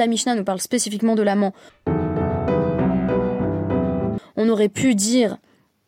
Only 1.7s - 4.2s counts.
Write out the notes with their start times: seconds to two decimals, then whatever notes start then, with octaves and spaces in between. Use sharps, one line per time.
1.86 F#1 E2 D#3 F#3 A4
2.16 F#1 E2 B2 A4
2.47 F#1 E2 D#3 G3 B4
2.78 C2 C3 F#3
3.08 B1 B2 G3 B4
3.39 G1 G2 E3 G3
3.70 E2 C3 F#3 B4
4.00 A2 G3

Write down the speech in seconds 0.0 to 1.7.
la Mishnah nous parle spécifiquement de l'amant.